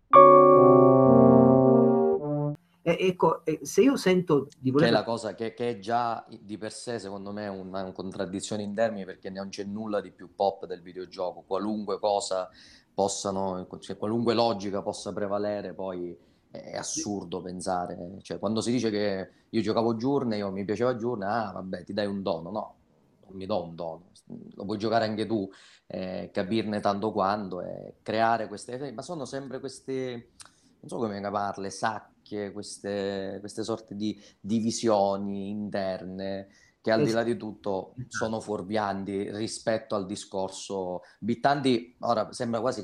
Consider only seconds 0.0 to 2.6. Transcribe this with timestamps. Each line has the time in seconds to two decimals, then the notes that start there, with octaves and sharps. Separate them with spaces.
0.13 D3 C4 F#4 C#5 C#6 D6
0.56 C3
1.05 F#2 A#3
1.62 A#3 G4
2.18 D3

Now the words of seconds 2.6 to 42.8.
E, ecco, e se io sento di voler... Che è la cosa che, che, è già di per sé, secondo me, una, una contraddizione in termini perché non c'è nulla di più pop del videogioco. Qualunque cosa possano, cioè, qualunque logica possa prevalere, poi è assurdo pensare. Cioè, quando si dice che io giocavo giorni, io mi piaceva giorni, ah vabbè, ti dai un dono. No, mi do un dono, lo puoi giocare anche tu, eh, capirne tanto quanto e creare queste, ma sono sempre queste, non so come chiamarle, sacche, queste, queste sorte di divisioni interne che al di là di tutto sono fuorvianti rispetto al discorso Bittanti, ora sembra quasi